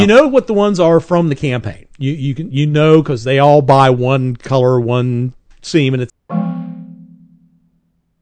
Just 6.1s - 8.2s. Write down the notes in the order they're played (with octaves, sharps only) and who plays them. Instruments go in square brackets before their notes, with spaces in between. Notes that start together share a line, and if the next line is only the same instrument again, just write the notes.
[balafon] E3 F3 G#3 B3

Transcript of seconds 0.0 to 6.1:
you know what the ones are from the campaign. You you can you know because they all buy one color, one seam, and it's